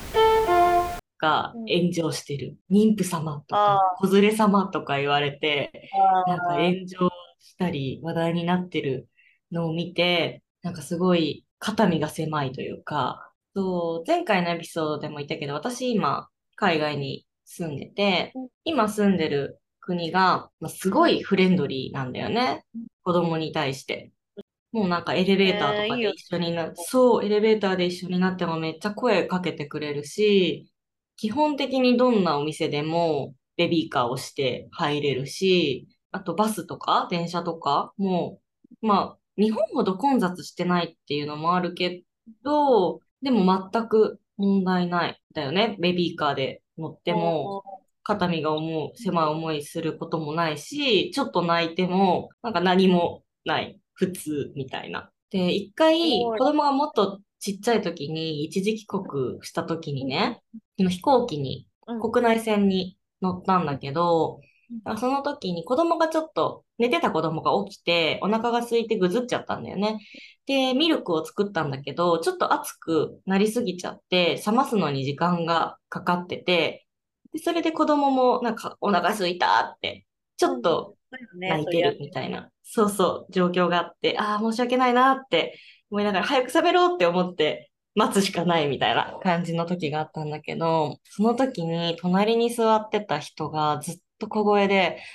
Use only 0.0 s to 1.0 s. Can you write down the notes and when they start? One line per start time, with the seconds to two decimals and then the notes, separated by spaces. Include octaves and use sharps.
0.15 A4
0.47 F4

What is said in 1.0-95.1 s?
がうん。炎上してる。妊婦様とかあ子連れ様とか言われて、なんか炎上したり話題になってるのを見て、なんかすごい肩身が狭いというか、そう、前回のエピソードでも言ったけど、私今海外に住んでてうん、今住んでる国が、まあ、すごいフレンドリーなんだよね。子供に対して。もうなんかエレベーターとかで一緒にな、そう、エレベーターで一緒になってもめっちゃ声かけてくれるし、基本的にどんなお店でもベビーカーをして入れるし、あとバスとか電車とかも、まあ、日本ほど混雑してないっていうのもあるけど、でも全く問題ないんだよね。ベビーカーで乗っても、肩身が重い、狭い思いすることもないし、ちょっと泣いても、なんか何もない。普通みたいな。で、一回、子供がもっとちっちゃい時に、一時帰国した時にね、飛行機に、うん国内線に乗ったんだけどうん、その時に子供がちょっと、寝てた子供が起きて、お腹が空いてぐずっちゃったんだよね。で、ミルクを作ったんだけど、ちょっと熱くなりすぎちゃって、冷ますのに時間がかかってて、でそれで子供もなんかお腹空いたって、ちょっと泣いてるみたいな、そうそう、状況があって、ああ、申し訳ないなって思いながら、早く喋ろうって思って待つしかないみたいな感じの時があったんだけど、その時に隣に座ってた人がずっと小声で、